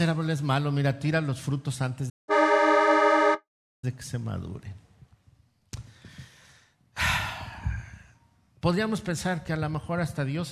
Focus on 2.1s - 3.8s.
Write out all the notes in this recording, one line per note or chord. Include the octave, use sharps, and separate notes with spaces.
D#4 G#4 D5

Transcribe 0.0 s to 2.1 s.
árbol es malo, mira, tira los frutos antes